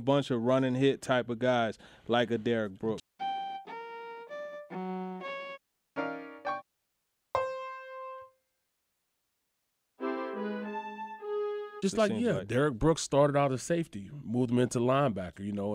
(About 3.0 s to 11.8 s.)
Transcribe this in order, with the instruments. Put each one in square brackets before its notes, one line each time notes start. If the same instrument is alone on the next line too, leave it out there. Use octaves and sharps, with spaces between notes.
[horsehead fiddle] G5
A#4
D5
F#3
C#5
[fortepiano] C#4 D#4 A#4 D5 F5
D5 G5 C#6
[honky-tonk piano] C5
[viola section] C4 E4 G4 A4 C5
G#3 B4
A5
G#4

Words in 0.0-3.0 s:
bunch of run and hit type of guys like a Derrick Brooks.